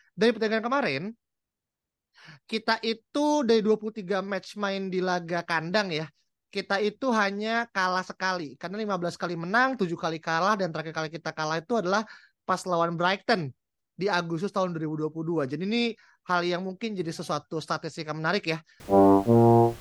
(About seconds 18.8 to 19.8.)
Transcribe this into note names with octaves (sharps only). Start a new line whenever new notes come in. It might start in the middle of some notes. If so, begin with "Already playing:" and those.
G2
A#2